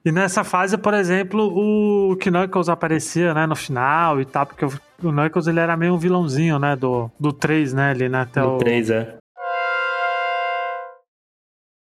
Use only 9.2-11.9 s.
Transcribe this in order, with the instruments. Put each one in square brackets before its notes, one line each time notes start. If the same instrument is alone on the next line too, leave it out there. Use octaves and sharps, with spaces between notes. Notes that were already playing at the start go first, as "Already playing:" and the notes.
[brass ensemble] B4 C5 F5